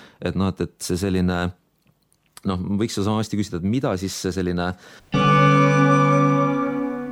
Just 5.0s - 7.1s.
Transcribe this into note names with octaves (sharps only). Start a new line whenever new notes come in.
D3 G3 B3 C#4 D6